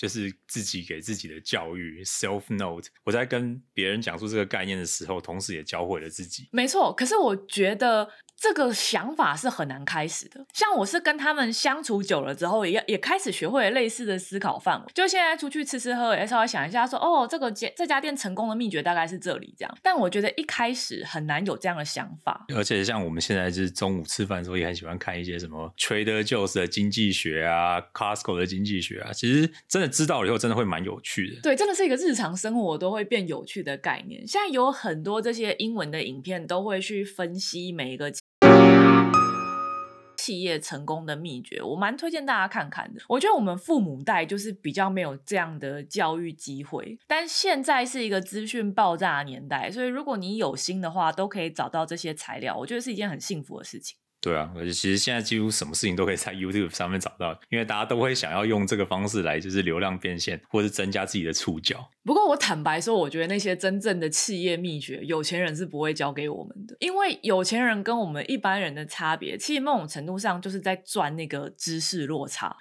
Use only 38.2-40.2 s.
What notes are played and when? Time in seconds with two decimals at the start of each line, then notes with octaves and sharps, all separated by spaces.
38.42 A#2 F#3 C#4 G4
39.14 D#6